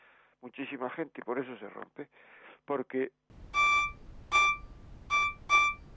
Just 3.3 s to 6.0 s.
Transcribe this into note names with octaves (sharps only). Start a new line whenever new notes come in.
D6
D6
D6
D6